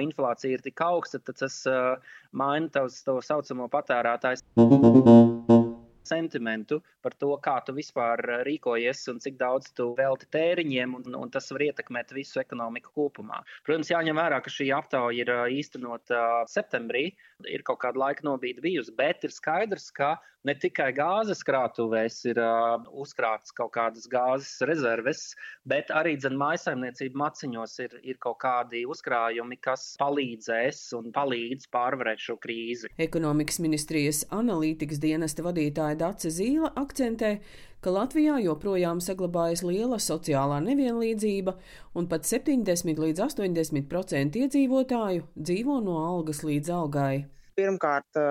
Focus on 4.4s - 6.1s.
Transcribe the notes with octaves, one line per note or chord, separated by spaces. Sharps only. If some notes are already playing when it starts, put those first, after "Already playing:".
A#2
C#3
A#2
C3
A#2
A#2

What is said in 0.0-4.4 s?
inflācija ir tik augsta, tad tas uh, maina tavs, to saucamo patērētāju